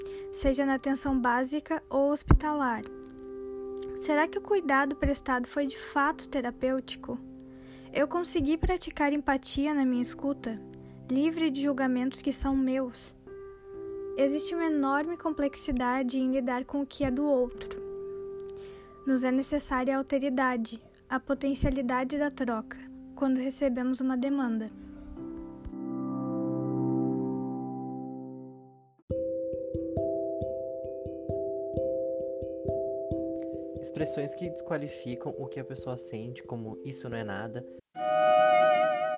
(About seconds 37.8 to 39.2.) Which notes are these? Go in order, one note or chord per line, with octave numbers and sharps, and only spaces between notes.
D#5 F#5